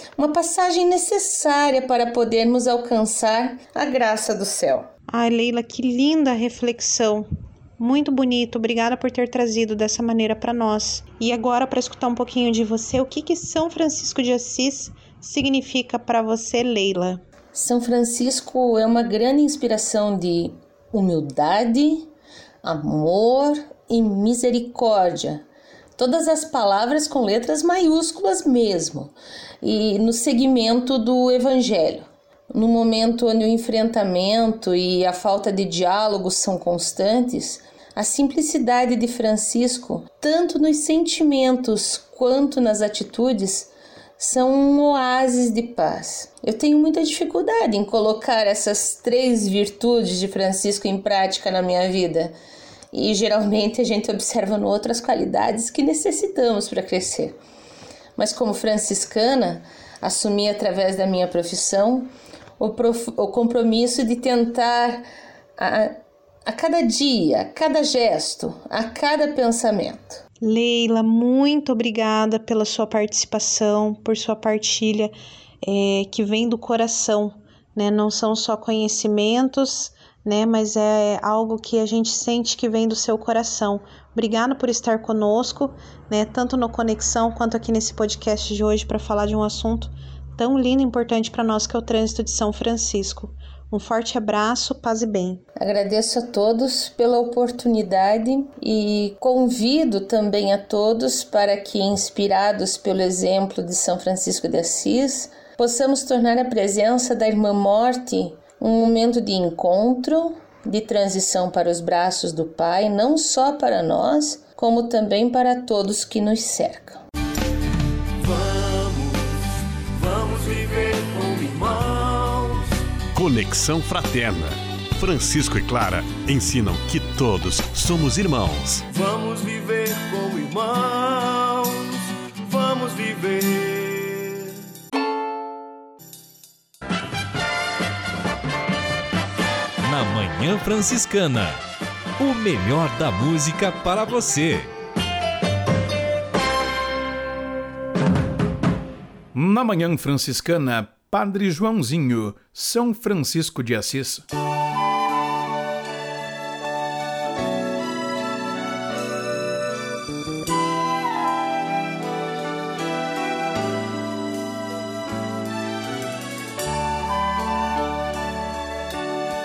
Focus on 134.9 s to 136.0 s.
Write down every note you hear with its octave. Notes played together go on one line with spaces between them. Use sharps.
C#4 A4 F5 A5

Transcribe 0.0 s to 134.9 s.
uma passagem necessária para podermos alcançar a graça do céu. Ai, Leila, que linda reflexão. Muito bonito, obrigada por ter trazido dessa maneira para nós. E agora, para escutar um pouquinho de você, o que, que São Francisco de Assis significa para você, Leila? São Francisco é uma grande inspiração de humildade, amor e misericórdia. Todas as palavras com letras maiúsculas mesmo, e no segmento do Evangelho no momento onde o enfrentamento e a falta de diálogo são constantes, a simplicidade de Francisco, tanto nos sentimentos quanto nas atitudes, são um oásis de paz. Eu tenho muita dificuldade em colocar essas três virtudes de Francisco em prática na minha vida. E geralmente a gente observa no outras qualidades que necessitamos para crescer. Mas como franciscana, assumi através da minha profissão o, prof, o compromisso de tentar a, a cada dia, a cada gesto, a cada pensamento. Leila, muito obrigada pela sua participação, por sua partilha é, que vem do coração, né? Não são só conhecimentos, né? Mas é algo que a gente sente que vem do seu coração. Obrigada por estar conosco, né? Tanto no Conexão quanto aqui nesse podcast de hoje para falar de um assunto tão lindo e importante para nós que é o trânsito de São Francisco. Um forte abraço, paz e bem. Agradeço a todos pela oportunidade e convido também a todos para que, inspirados pelo exemplo de São Francisco de Assis, possamos tornar a presença da Irmã Morte um momento de encontro, de transição para os braços do Pai, não só para nós, como também para todos que nos cercam. Conexão Fraterna. Francisco e Clara ensinam que todos somos irmãos. Vamos viver como irmãos,